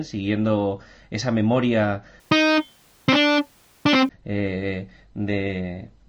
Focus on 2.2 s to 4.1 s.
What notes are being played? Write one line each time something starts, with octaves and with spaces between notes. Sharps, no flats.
D#4
C4
D4
D4
C4